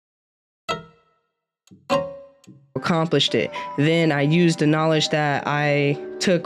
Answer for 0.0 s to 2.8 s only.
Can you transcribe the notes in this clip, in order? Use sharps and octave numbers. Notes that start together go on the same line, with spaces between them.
A#4 E5
B3 C#4 C5 A#5